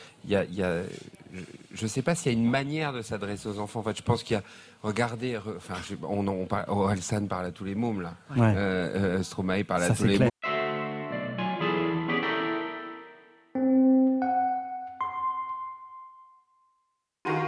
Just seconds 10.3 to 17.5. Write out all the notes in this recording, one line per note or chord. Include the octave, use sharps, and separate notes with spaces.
D2 A3 F#4 C5 E5
B1 D5
F#3 F4 G#5
E2 E3 E4 G#4 A4 A5
B3 C#4 G4 G#4 B4 D5
E4 A4 A#4 G5
C4
F#5
C6
D#3 F4 F#4 A#5 C6 D#7